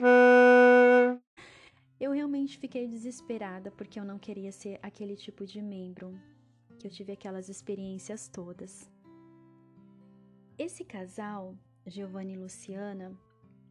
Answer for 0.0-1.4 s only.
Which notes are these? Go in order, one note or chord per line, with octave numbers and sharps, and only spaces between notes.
B3